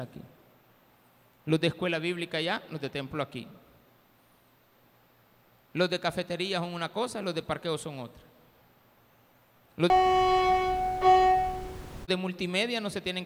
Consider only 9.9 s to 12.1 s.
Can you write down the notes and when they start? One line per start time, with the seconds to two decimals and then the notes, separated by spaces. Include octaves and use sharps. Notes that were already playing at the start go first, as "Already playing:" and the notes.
Already playing: F#4
11.02 F#4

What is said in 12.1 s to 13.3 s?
de multimedia no se tienen